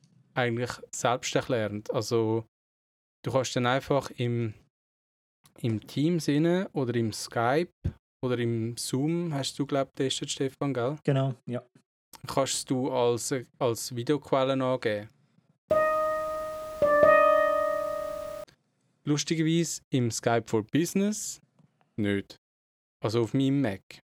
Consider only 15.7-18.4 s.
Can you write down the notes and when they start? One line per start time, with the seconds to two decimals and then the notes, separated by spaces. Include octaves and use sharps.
15.71 D#5
16.82 D5
17.03 D#5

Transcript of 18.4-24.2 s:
Lustigerweise im Skype for Business nicht. Also auf meinem Mac.